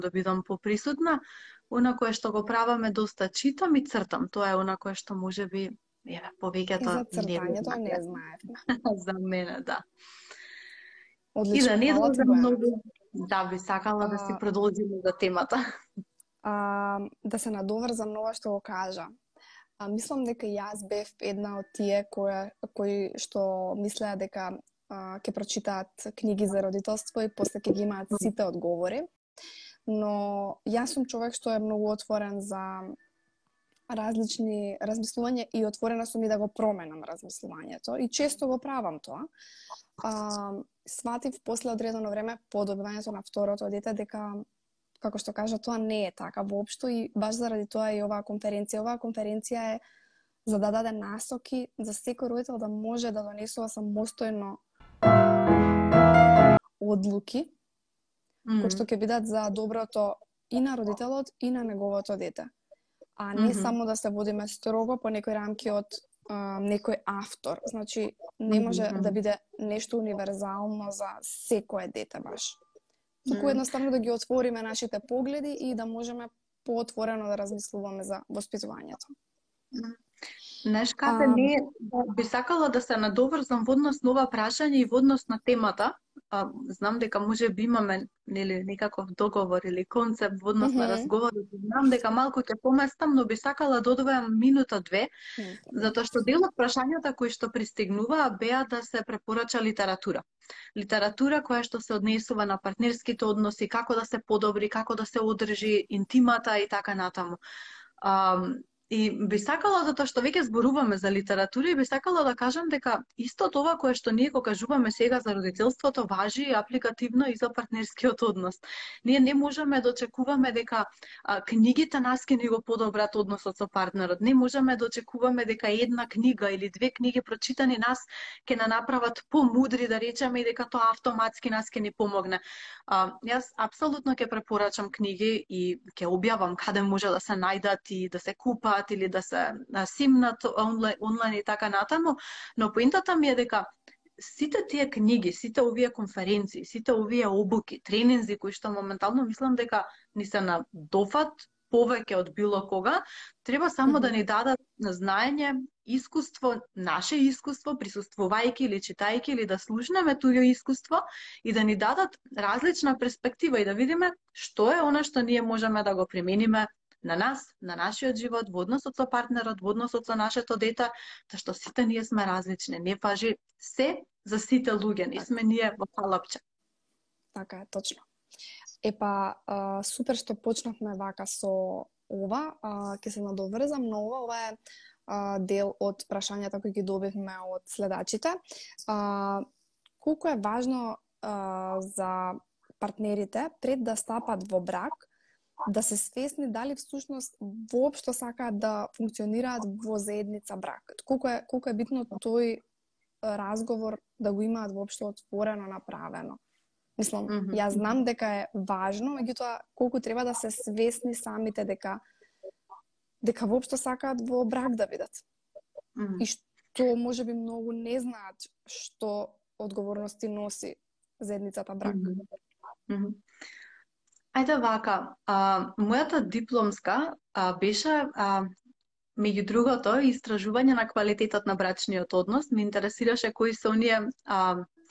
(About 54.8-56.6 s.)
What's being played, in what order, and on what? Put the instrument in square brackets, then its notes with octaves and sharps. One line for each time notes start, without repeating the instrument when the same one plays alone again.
[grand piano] A#2 G3 A#3 E5
E2 E3 G#3
E2 E3 A#3 E5
F5
C3 F3 G#3 E5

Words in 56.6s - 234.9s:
одлуки mm -hmm. кои што ќе бидат за доброто и на родителот и на неговото дете. А не mm -hmm. само да се водиме строго по некои рамки од а, некој автор. Значи, не може mm -hmm. да биде нешто универзално за секое дете баш. Туку едноставно да ги отвориме нашите погледи и да можеме поотворено да размислуваме за воспитувањето. Знаеш а... не би сакала да се надоврзам во однос на ова прашање и во однос на темата. А, знам дека може би имаме нели некаков договор или концепт во однос на разговорот. Знам дека малку ќе поместам, но би сакала да одвојам минута две, затоа што дел од прашањата кои што пристигнуваа беа да се препорача литература. Литература која што се однесува на партнерските односи, како да се подобри, како да се одржи интимата и така натаму. И би сакала затоа што веќе зборуваме за литература и би сакала да кажам дека исто тоа кое што ние го кажуваме сега за родителството важи апликативно и за партнерскиот однос. Ние не можеме да очекуваме дека а, книгите нас ќе ни го подобрат односот со партнерот. Не можеме да очекуваме дека една книга или две книги прочитани нас ќе на направат помудри да речеме и дека тоа автоматски нас ќе ни помогне. А, јас апсолутно ќе препорачам книги и ќе објавам каде може да се најдат и да се купат купуваат или да се симнат онлайн, онлайн и така натаму, но поинтата ми е дека сите тие книги, сите овие конференции, сите овие обуки, тренинзи кои што моментално мислам дека ни се на дофат повеќе од било кога, треба само mm -hmm. да ни дадат знаење, искуство, наше искуство, присуствувајќи или читајќи или да слушнеме туѓо искуство и да ни дадат различна перспектива и да видиме што е она што ние можеме да го примениме на нас, на нашиот живот, во односот со партнерот, во односот со нашето дете, та што сите ние сме различни. Не важи се за сите луѓе, не сме ние во калапче. Така е, точно. Епа, а, супер што почнавме вака со ова, а, ќе се надоврзам на ова, ова е а, дел од прашањата кои ги добивме од следачите. А, колку е важно а, за партнерите пред да стапат во брак да се свесни дали всушност воопшто сакаат да функционираат во заедница брак. Колку е колку е битно тој разговор да го имаат воопшто отворено направено. Мислам, mm -hmm. јас знам дека е важно, меѓутоа колку треба да се свесни самите дека дека воопшто сакаат во брак да бидат. Mm -hmm. И што може би многу не знаат што одговорности носи заедницата брак. Mm -hmm. Mm -hmm. Ајде вака, а, мојата дипломска а, беше а, меѓу другото истражување на квалитетот на брачниот однос. Ме интересираше кои се оние а,